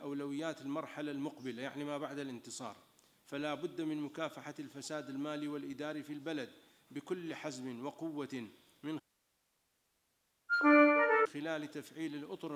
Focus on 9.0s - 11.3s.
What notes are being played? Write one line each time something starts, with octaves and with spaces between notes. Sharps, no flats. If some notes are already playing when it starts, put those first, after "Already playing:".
F6
D4
A#4
A4